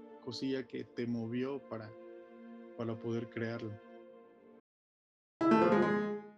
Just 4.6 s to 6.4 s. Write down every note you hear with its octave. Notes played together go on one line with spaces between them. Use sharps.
E4
A3
F3
G#3
G#3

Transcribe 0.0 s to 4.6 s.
cosilla que te movió para, para poder crearlo?